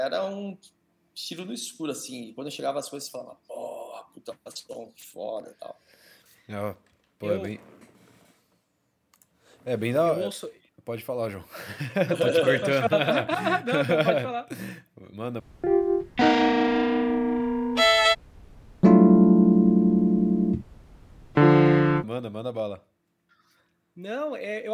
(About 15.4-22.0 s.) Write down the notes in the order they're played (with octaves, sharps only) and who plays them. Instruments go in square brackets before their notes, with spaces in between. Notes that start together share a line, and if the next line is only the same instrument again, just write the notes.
[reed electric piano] F4 G4
[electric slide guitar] B3 A#4 [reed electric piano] D#4 F#5
[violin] A4 E5
[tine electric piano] F#3 G3 A3 D4 E4 F4
[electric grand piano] D3 [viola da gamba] F3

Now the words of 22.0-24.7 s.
manda, manda bala. Não, é, eu